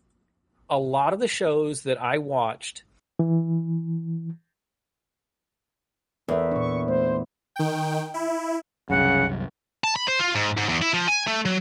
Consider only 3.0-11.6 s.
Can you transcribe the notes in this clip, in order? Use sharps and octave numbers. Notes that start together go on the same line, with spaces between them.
E3
E2 A4 A#4 E5
A#2 D4 C#6
A3 C5
D#3 G5
E4
C2 F#2 C#3 F#5
A5
B5
C5
F4
G#2
G#2
E2
E4
F3
G#5
A3
F#3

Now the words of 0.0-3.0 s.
a lot of the shows that I watched